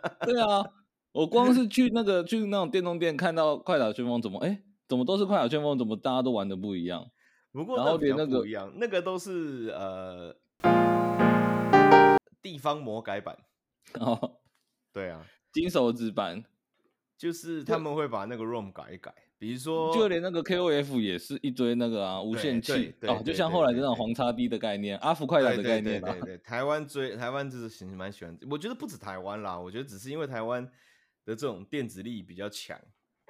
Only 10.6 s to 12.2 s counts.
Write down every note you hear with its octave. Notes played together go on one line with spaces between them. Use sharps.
A#2 F3 G#3 F4
A#2 F3 G#3
D3 G#3 G4
G4 A#4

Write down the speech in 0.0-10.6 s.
对啊，我光是去那个去那种电动店看到快打旋风，怎么哎，怎么都是快打旋风，怎么大家都玩的不一样？不过那比较不一样，那个都是呃